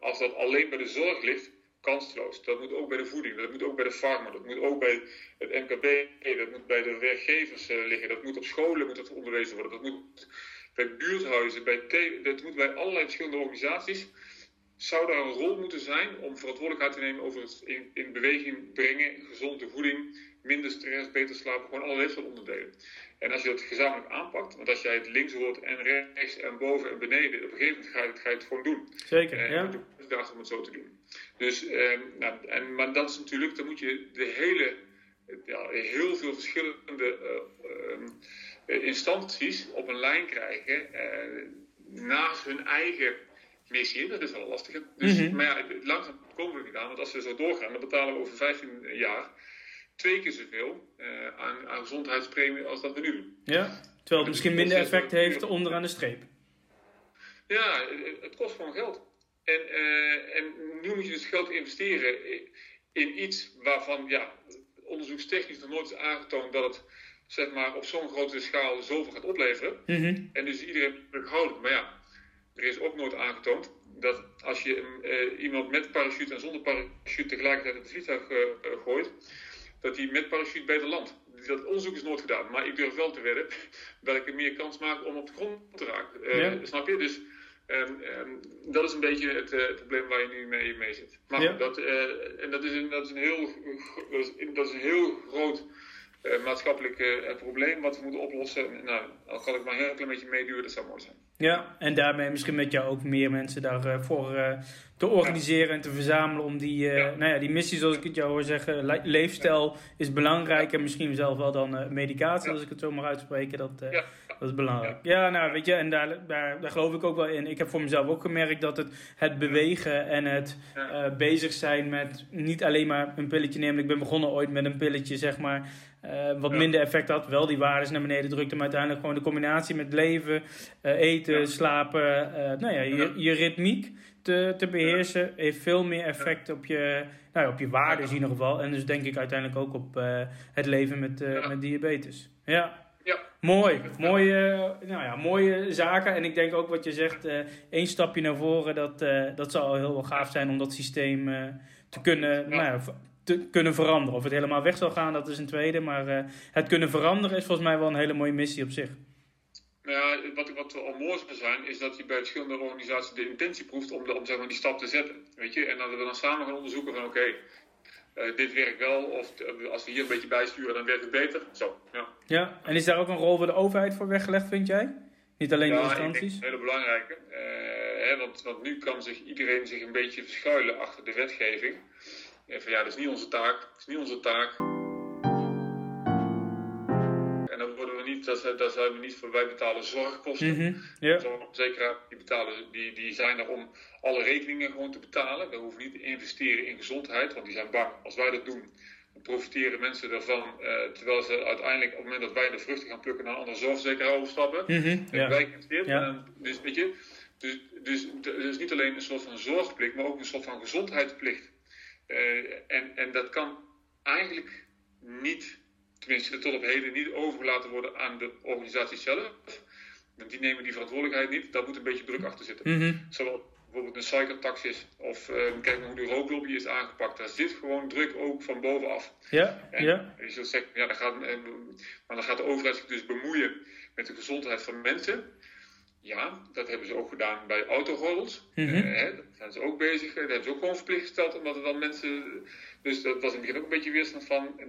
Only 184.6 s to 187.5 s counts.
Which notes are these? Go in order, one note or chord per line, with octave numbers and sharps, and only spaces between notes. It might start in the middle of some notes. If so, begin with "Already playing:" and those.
Already playing: E3 G3 B3 D4 C6
C#3 F#3 A#3 D4 G5
A2 F3 A#3 C#4 F#5
C3 F3 G#3 C4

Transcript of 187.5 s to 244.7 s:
En dan worden we niet, dat, dat zijn we niet voor, wij betalen zorgkosten. Zeker, die, betalen, die, die zijn er om alle rekeningen gewoon te betalen. We hoeven niet te investeren in gezondheid, want die zijn bang. Als wij dat doen, dan profiteren mensen daarvan. eh, terwijl ze uiteindelijk, op het moment dat wij de vruchten gaan plukken, naar een andere zorgverzekeraar overstappen. Ja. wij geïnvesteerd. Ja. En dan- dus weet je, dus, dus, dus niet alleen een soort van zorgplicht, maar ook een soort van gezondheidsplicht. Eh, en, en dat kan eigenlijk niet, tenminste tot op heden, niet overgelaten worden aan de organisatie zelf. Want die nemen die verantwoordelijkheid niet. Daar moet een beetje druk achter zitten. Mhm, Zowel bijvoorbeeld een cybertaxis of eh, kijk maar hoe de rooklobby is aangepakt. Daar zit gewoon druk ook van bovenaf. Ja, En ja. Je zult zeggen, ja, dan gaat, eh, maar dan gaat de overheid zich dus bemoeien met de gezondheid van mensen. Ja, dat hebben ze ook gedaan bij autogordels. Mhm. Eh, hè, daar zijn ze ook bezig. Dat hebben ze ook gewoon verplicht gesteld, omdat er dan mensen. Dus dat was in het begin ook een beetje weerstand van.